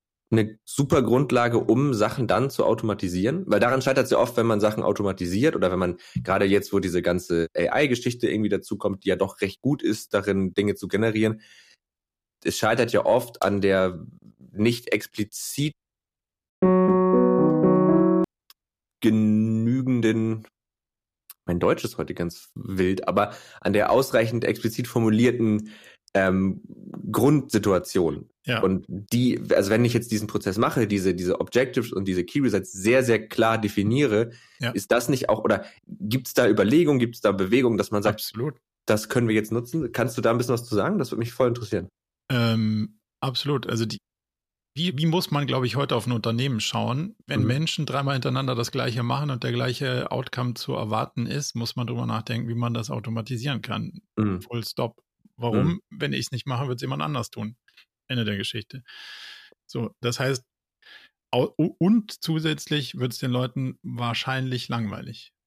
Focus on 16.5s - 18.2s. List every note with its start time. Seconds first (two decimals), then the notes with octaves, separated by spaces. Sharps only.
16.62 F#3
16.88 F#3
17.13 B3
17.38 D#3
17.63 F#3
17.89 E4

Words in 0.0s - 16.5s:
eine super Grundlage, um Sachen dann zu automatisieren? Weil daran scheitert es ja oft, wenn man Sachen automatisiert oder wenn man gerade jetzt, wo diese ganze AI-Geschichte irgendwie dazu kommt, die ja doch recht gut ist, darin Dinge zu generieren, es scheitert ja oft an der nicht explizit